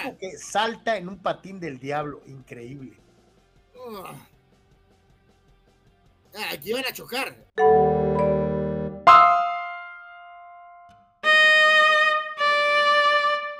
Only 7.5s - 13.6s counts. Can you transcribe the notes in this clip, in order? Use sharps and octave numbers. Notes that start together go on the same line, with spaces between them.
D#2 G3 A4 F#5 B5
D5 B5
F5 C6 D#6 E6
D#5
D5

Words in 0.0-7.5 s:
tipo que salta en un patín del diablo. Increíble. Ah, aquí van a chocar,